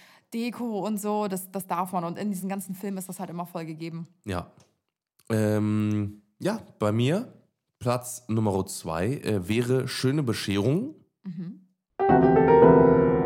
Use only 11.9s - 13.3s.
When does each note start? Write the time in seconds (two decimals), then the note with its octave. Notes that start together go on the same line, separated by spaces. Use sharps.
11.99 G4
12.09 E1 D2 C3 F3 F#4
12.23 G4
12.36 A4
12.48 A#4
12.62 E1 D2 C3 F3 B4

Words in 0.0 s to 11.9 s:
Deko und so, das, das darf man. Und in diesen ganzen Filmen ist das halt immer voll gegeben. ja. Ähm, ja, bei mir Platz Nummer zwei äh, wäre Schöne Bescherung. Mhm.